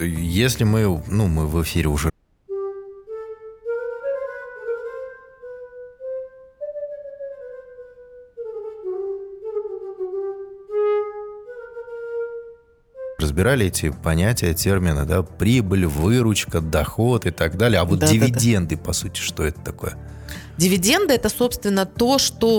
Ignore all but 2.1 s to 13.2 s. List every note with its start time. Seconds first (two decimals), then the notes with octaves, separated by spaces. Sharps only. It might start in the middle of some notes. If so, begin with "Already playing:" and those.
2.48 G4
3.06 A4
3.65 A#4
3.76 B4
3.88 A#4
4.02 C#5
4.13 C5
4.24 B4
4.55 A4
4.64 A#4
4.73 B4
4.82 C5
5.41 B4
6.00 C5
6.59 D5
6.73 D5
6.87 C#5
7.03 C#5
7.17 C#5
7.29 C5
7.39 B4
7.50 C5
7.76 B4
8.34 A#4
8.43 A4
8.51 G#4
8.60 A4
8.82 F#4
8.93 G4
9.41 A4
9.52 G#4
9.67 G4
9.81 G4
9.96 F#4
10.11 G4
10.69 G#4
11.46 B4
11.57 A#4
11.72 A#4
11.87 A#4
12.94 C5